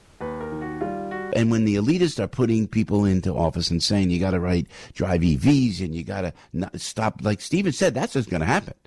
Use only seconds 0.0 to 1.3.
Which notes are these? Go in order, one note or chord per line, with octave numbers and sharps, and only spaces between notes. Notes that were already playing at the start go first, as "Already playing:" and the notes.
D#2 B4
A#4
D#3
F#4
G3 F4
F#4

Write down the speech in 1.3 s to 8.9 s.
And when the elitists are putting people into office and saying you gotta write, drive EVs and you gotta stop, like Stephen said, that's what's gonna happen.